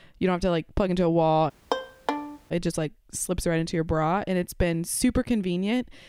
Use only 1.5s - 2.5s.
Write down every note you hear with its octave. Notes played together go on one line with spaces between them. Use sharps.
C5
D4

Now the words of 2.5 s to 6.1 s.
It just like slips right into your bra, and it's been super convenient.